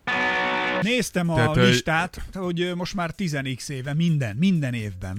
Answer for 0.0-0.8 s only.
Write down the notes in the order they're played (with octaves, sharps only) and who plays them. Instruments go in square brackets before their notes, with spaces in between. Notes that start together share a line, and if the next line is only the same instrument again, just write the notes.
[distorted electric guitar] F#3 B3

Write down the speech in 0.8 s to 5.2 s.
Néztem a Tehát, listát, hogy... hogy most már 10x éve minden, minden évben.